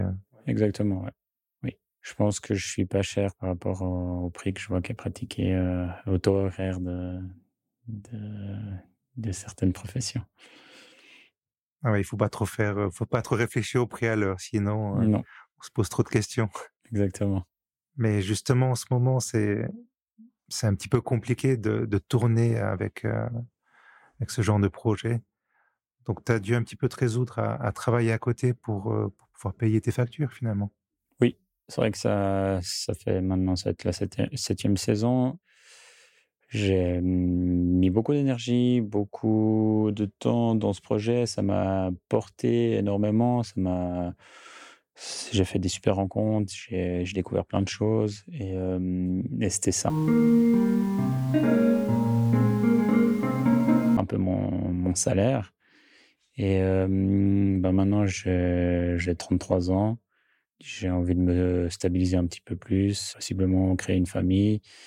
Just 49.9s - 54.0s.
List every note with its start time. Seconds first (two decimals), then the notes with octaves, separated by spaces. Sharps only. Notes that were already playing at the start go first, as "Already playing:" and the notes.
Already playing: D#3
50.08 A#3
50.54 G3
50.98 C3
51.34 D#4
51.43 G#3 A#3 C#4
51.88 A#2
52.33 G#3 C4
52.63 A#3
52.78 G#3
52.89 C4
52.93 A#3
53.22 C3 C4
53.46 A#3 C#4
53.68 A#3 C4 D#4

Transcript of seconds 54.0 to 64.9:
un peu mon, mon salaire. Et euh, ben maintenant j'ai 33 ans, j'ai envie de me stabiliser un petit peu plus, possiblement créer une famille.